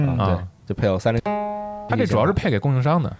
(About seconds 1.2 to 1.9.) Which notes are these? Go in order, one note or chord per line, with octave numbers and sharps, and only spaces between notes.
G#3